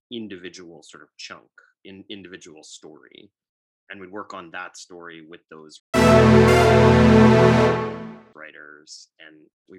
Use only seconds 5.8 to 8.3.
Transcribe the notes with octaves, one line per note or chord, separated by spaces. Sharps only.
E2 B2 A3 E5
F5